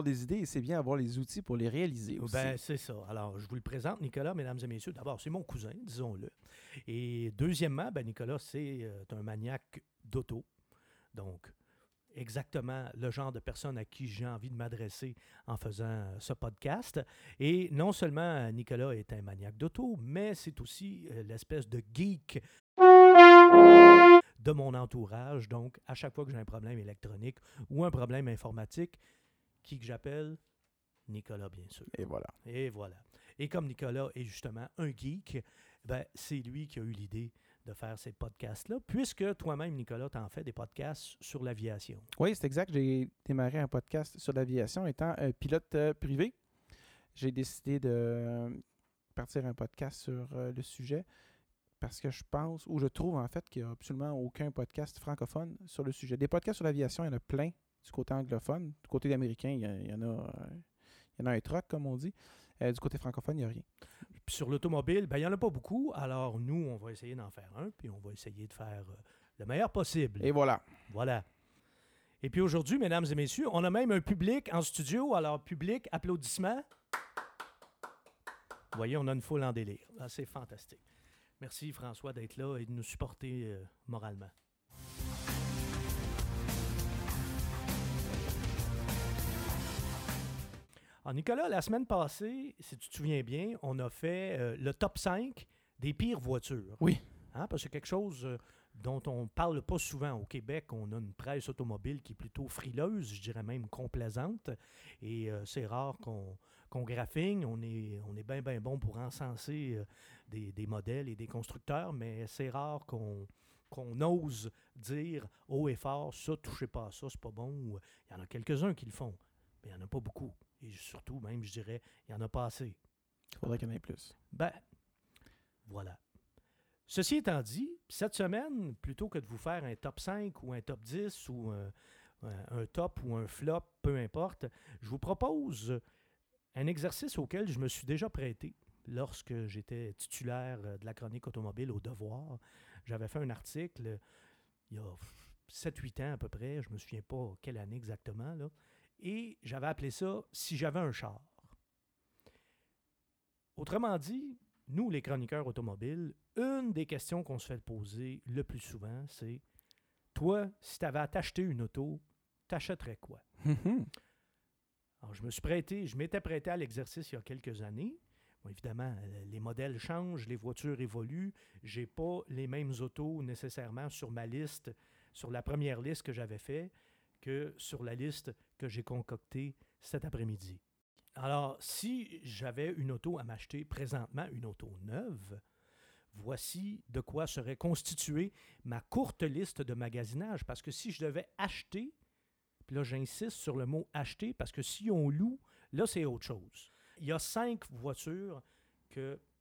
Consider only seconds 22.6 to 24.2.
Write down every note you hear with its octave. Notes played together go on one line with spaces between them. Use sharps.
F#4
F4
F#2 F3 G#3 F4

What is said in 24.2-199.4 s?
de mon entourage. Donc, à chaque fois que j'ai un problème électronique ou un problème informatique, qui que j'appelle Nicolas, bien sûr. Et voilà. Et voilà. Et comme Nicolas est justement un geek, ben, c'est lui qui a eu l'idée de faire ces podcasts-là, puisque toi-même, Nicolas, tu en fais des podcasts sur l'aviation. Oui, c'est exact. J'ai démarré un podcast sur l'aviation étant un pilote euh, privé. J'ai décidé de euh, partir un podcast sur euh, le sujet parce que je pense, ou je trouve en fait qu'il n'y a absolument aucun podcast francophone sur le sujet. Des podcasts sur l'aviation, il y en a plein du côté anglophone. Du côté américain, il y, en a, il y en a un troc, comme on dit. Euh, du côté francophone, il n'y a rien. Puis sur l'automobile, ben, il n'y en a pas beaucoup. Alors, nous, on va essayer d'en faire un, puis on va essayer de faire euh, le meilleur possible. Et voilà. Voilà. Et puis aujourd'hui, mesdames et messieurs, on a même un public en studio. Alors, public, applaudissements. Vous voyez, on a une foule en délire. Ah, c'est fantastique. Merci, François, d'être là et de nous supporter euh, moralement. Alors, Nicolas, la semaine passée, si tu te souviens bien, on a fait euh, le top 5 des pires voitures. Oui. Hein, parce que c'est quelque chose euh, dont on parle pas souvent. Au Québec, on a une presse automobile qui est plutôt frileuse, je dirais même complaisante. Et euh, c'est rare qu'on qu'on graffigne. On est, on est bien, bien bon pour encenser des, des modèles et des constructeurs, mais c'est rare qu'on qu'on ose dire haut et fort, ça, touchez pas à ça, c'est pas bon. Il y en a quelques-uns qui le font, mais il n'y en a pas beaucoup. Et surtout, même, je dirais, il n'y en a pas assez. Il faudrait qu'il y en ait plus. Ben, voilà. Ceci étant dit, cette semaine, plutôt que de vous faire un top 5 ou un top 10 ou un, top ou un flop, peu importe, je vous propose un exercice auquel je me suis déjà prêté lorsque j'étais titulaire de la chronique automobile au devoir. J'avais fait un article il y a 7-8 ans à peu près, je me souviens pas quelle année exactement, là, et j'avais appelé ça Si j'avais un char. Autrement dit, nous, les chroniqueurs automobiles, une des questions qu'on se fait poser le plus souvent, c'est Toi, si tu avais à t'acheter une auto, t'achèterais quoi? Alors, je me suis prêté, je m'étais prêté à l'exercice il y a quelques années. Bon, évidemment, euh, les modèles changent, les voitures évoluent. J'ai pas les mêmes autos nécessairement sur ma liste, sur la première liste que j'avais fait, que sur la liste que j'ai concoctée cet après-midi. Alors, si j'avais une auto à m'acheter présentement, une auto neuve, voici de quoi serait constituée ma courte liste de magasinage. Parce que si je devais acheter, puis là j'insiste sur le mot acheter, parce que si on loue, là c'est autre chose. Il y a cinq voitures que